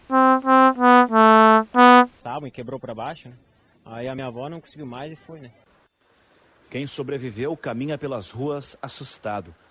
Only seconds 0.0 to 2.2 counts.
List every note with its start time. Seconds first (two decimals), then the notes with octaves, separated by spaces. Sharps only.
0.11 C4
0.44 C4
0.78 B3
1.11 A3
1.77 B3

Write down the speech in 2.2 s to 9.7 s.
estavam e quebrou para baixo. Né? Aí a minha avó não conseguiu mais e foi, né? Quem sobreviveu caminha pelas ruas assustado,